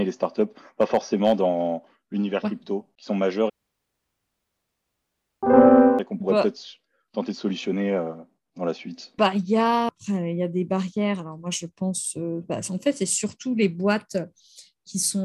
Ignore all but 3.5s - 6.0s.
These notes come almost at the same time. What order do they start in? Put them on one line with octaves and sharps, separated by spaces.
G4 B3 C5 C4 D5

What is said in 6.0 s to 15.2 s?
et qu'on pourrait bah. peut-être tenter de solutionner dans la suite Bah il y a des barrières. Alors moi je pense bah, en fait c'est surtout les boîtes qui sont